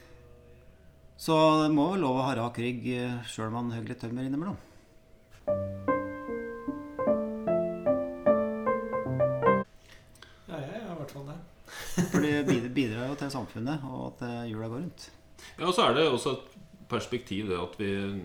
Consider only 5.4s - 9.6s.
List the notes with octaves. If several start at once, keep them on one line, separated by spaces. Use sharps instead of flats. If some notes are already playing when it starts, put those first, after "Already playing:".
G2 D5
D4 C5
A#3
D4
C5
A3 D5
F3 E5
C4 D5
A3 D5
A#3 C5
C5
C3
D5
A#4
G3 C5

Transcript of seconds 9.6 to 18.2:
Ja, jeg er i hvert fall det. For det bidrar, jo til samfunnet, og at eh, hjula går rundt. Ja, og så er det også et perspektiv det at vi